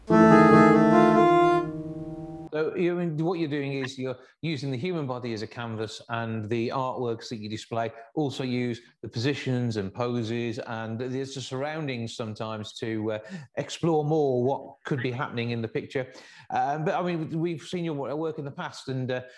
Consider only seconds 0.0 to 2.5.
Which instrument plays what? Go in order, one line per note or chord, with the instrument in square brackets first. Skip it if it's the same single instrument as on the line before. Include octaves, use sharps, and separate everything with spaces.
[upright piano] E3 [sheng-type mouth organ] A3
[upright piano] E3
[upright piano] D#3 [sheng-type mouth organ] G#4
[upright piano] D#3 [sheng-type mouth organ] A3
[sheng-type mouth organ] A3
F4
F4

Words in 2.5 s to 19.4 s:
So you I mean, what you're doing is you're using the human body as a canvas, and the artworks that you display also use the positions and poses, and the surroundings sometimes to uh, explore more what could be happening in the picture. Um, but I mean, we've seen your work in the past, and uh,